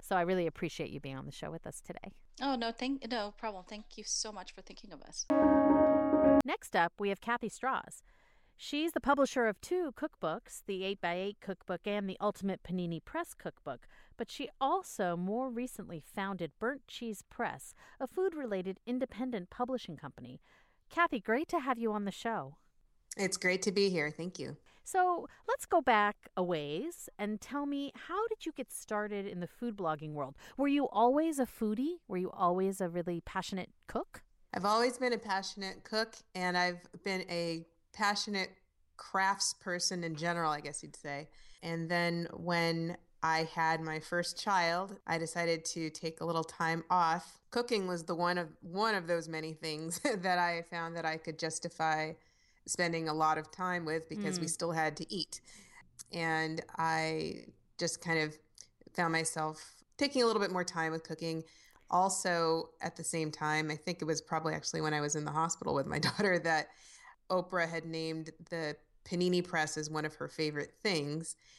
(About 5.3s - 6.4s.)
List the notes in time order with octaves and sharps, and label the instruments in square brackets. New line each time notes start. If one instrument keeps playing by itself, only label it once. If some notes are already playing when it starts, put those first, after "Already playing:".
Already playing: [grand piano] C#4 D#4
D#4
D#4
D#4
C#4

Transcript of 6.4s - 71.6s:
Next up, we have Kathy Strahs. She's the publisher of two cookbooks, the 8x8 cookbook and the Ultimate Panini Press cookbook, but she also more recently founded Burnt Cheese Press, a food related independent publishing company. Kathy, great to have you on the show. It's great to be here. Thank you. So let's go back a ways and tell me how did you get started in the food blogging world? Were you always a foodie? Were you always a really passionate cook? I've always been a passionate cook and I've been a passionate crafts person in general, I guess you'd say. And then when I had my first child, I decided to take a little time off. Cooking was the one of one of those many things that I found that I could justify spending a lot of time with because we mm. still had to eat. And I just kind of found myself taking a little bit more time with cooking. Also, at the same time, I think it was probably actually when I was in the hospital with my daughter that Oprah had named the panini press as one of her favorite things.